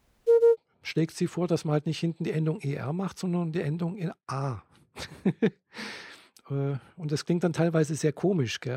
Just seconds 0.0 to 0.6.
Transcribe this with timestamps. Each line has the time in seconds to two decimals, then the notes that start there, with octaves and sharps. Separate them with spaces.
0.27 A#4
0.41 A#4